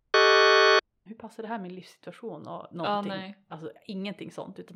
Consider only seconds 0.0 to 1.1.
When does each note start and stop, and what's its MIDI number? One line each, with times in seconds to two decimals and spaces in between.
0.14 0.79 67
0.14 0.79 69
0.14 0.79 75
0.14 0.79 85
0.14 0.79 90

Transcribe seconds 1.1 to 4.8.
hur passar det här min livssituation och någonting. nej. Alltså ingenting sånt utan